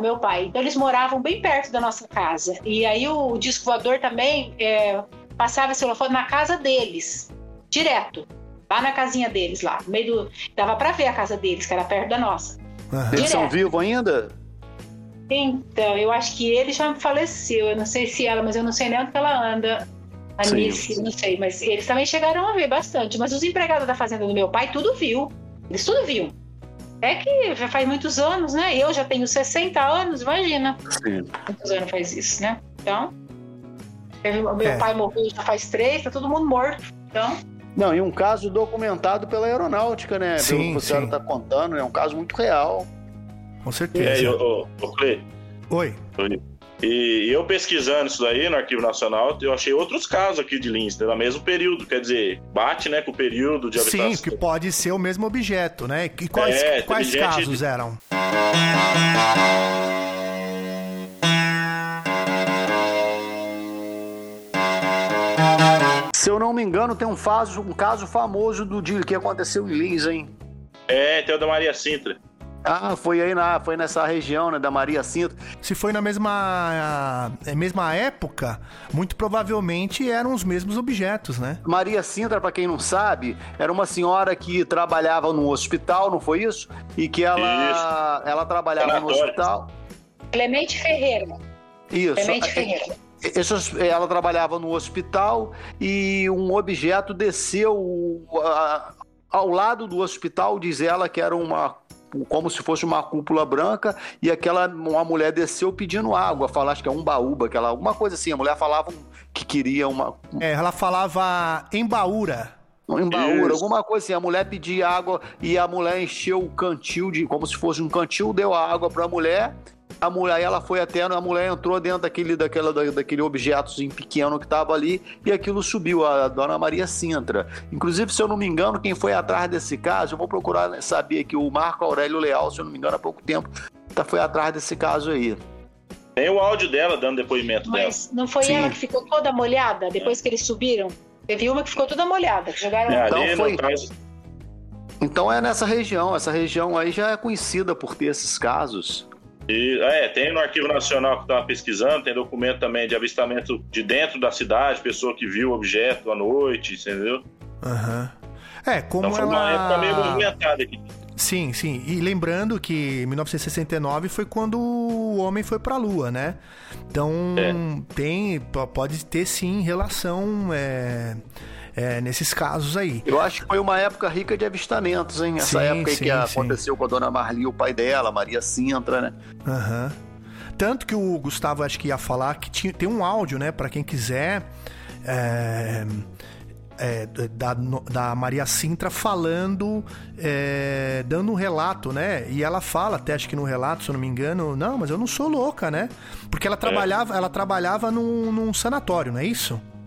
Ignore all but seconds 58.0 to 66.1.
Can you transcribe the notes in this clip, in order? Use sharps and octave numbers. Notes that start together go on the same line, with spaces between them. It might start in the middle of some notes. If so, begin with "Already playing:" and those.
F#2
G#2
E3
F#2
E3
A2
F#2
E3
F#2
F#2
F#2
G#2
F#2
F#2
G#2
D#3
D#3
C#3